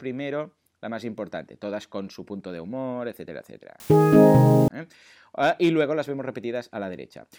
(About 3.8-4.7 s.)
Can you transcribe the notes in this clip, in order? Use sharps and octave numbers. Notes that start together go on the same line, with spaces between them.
D#3 G#4
G#3 C4 D#4
C3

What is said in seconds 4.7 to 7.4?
¿eh? Uh, y luego las vemos repetidas a la derecha.